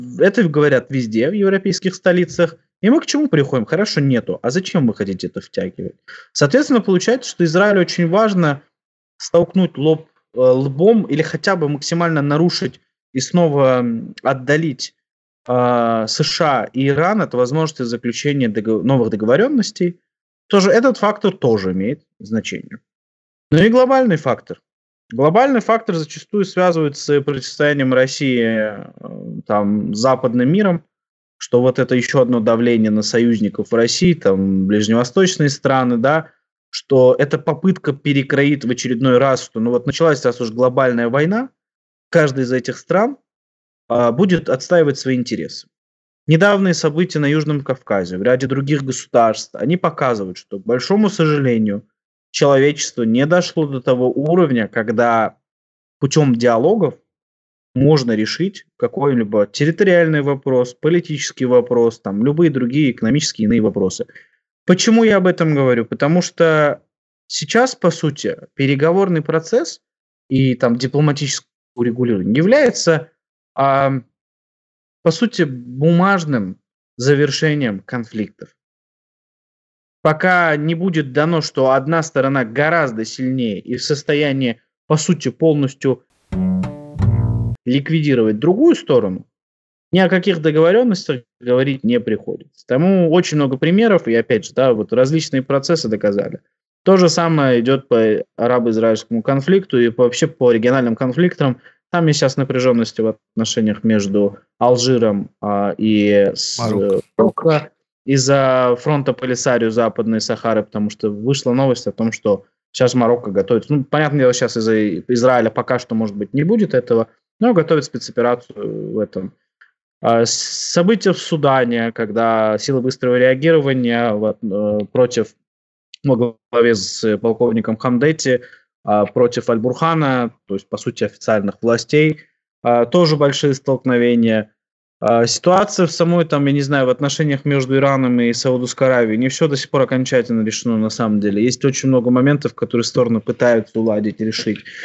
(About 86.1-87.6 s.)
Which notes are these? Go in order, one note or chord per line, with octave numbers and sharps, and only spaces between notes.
F#2 D3
D3
A#1 G2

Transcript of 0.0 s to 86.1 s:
это говорят везде, в европейских столицах. И мы к чему приходим? Хорошо, нету. А зачем вы хотите это втягивать? Соответственно, получается, что Израилю очень важно столкнуть лоб э, лбом или хотя бы максимально нарушить и снова отдалить э, США и Иран от возможности заключения договор- новых договоренностей. Тоже этот фактор тоже имеет значение. Ну и глобальный фактор. Глобальный фактор зачастую связывают с противостоянием России э, там, западным миром, что вот это еще одно давление на союзников в России, там, ближневосточные страны, да, что это попытка перекроить в очередной раз, что ну вот началась раз уж глобальная война, каждая из этих стран а, будет отстаивать свои интересы. Недавние события на Южном Кавказе, в ряде других государств, они показывают, что, к большому сожалению, человечество не дошло до того уровня, когда путем диалогов можно решить какой-либо территориальный вопрос, политический вопрос, там, любые другие экономические иные вопросы. Почему я об этом говорю? Потому что сейчас, по сути, переговорный процесс и там дипломатическое урегулирование является, а, по сути, бумажным завершением конфликтов. Пока не будет дано, что одна сторона гораздо сильнее и в состоянии, по сути, полностью